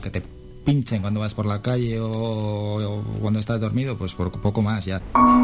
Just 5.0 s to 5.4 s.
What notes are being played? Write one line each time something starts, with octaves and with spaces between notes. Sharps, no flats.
B3 C#6